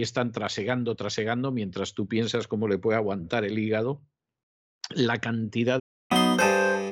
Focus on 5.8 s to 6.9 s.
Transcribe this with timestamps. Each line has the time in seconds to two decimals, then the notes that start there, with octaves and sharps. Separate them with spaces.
6.12 F#3 B3 D#4 C6
6.39 G2 G#4 A4 C5 A5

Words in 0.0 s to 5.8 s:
están trasegando, trasegando, mientras tú piensas cómo le puede aguantar el hígado la cantidad